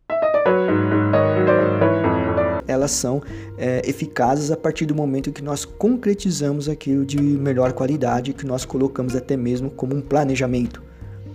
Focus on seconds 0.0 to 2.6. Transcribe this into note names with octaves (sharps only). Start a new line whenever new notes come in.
E5
D#5
D5
F#3 B4 C#5
G#2
G#2
D#3 C#5 D#5
F#3
C5 D5
G#2
E3 B4 C#5
F2
F2
D5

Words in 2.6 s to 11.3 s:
elas são é, eficazes a partir do momento que nós concretizamos aquilo de melhor qualidade que nós colocamos até mesmo como um planejamento.